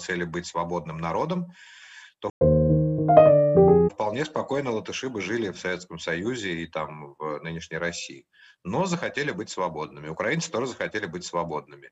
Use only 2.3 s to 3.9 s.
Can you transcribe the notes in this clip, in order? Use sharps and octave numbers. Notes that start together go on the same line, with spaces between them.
D#2 C5
D#3
D#3
F5
D#5
D3 D5
F2 G4
G#4